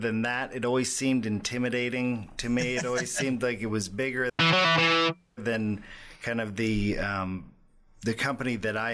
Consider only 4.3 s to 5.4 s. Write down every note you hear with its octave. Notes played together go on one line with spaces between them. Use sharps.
E3
F#3
E3
E3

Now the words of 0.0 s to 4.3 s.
than that. It always seemed intimidating to me. It always seemed like it was bigger